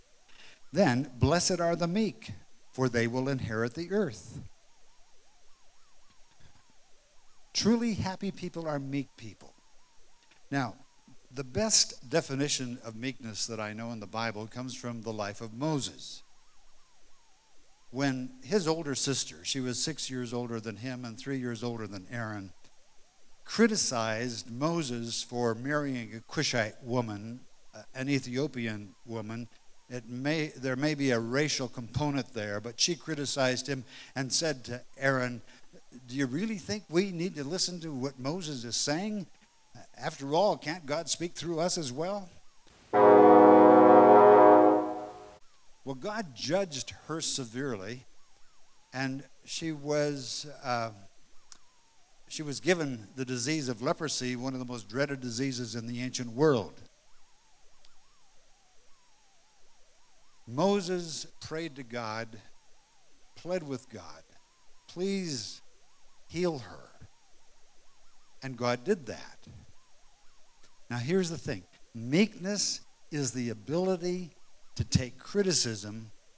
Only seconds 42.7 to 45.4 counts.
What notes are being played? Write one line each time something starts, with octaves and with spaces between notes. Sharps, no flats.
G#2 B2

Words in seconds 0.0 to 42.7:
Then, blessed are the meek, for they will inherit the earth. Truly happy people are meek people. Now, the best definition of meekness that I know in the Bible comes from the life of Moses. When his older sister, she was six years older than him and three years older than Aaron, criticized Moses for marrying a Cushite woman an Ethiopian woman it may, there may be a racial component there, but she criticized him and said to Aaron, Do you really think we need to listen to what Moses is saying? After all, can't God speak through us as well?